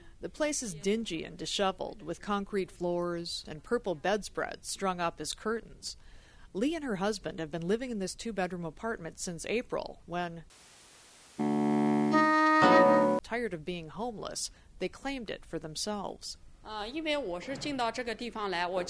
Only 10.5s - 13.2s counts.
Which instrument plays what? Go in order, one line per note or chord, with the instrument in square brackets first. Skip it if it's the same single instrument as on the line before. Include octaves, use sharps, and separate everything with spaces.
[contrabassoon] D2
[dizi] D#4
[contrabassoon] A#1 [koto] F#3 B3 B4
[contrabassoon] D2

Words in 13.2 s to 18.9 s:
tired of being homeless, they claimed it for themselves.